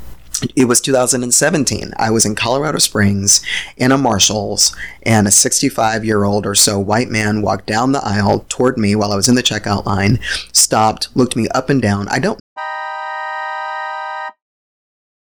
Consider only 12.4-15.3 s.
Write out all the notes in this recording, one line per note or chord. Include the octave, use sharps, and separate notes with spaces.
D#5 G5 A#5 B5